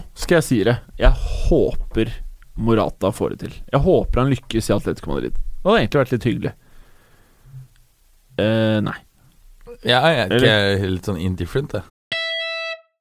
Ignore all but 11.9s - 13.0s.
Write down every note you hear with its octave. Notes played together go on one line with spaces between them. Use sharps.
E5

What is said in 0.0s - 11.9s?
skal jeg si det. Jeg håper Morata får det til. Jeg håper han lykkes i Atletico Madrid. Det hadde egentlig vært litt hyggelig. Eh, nei. Jeg er ikke helt sånn indifferent, jeg.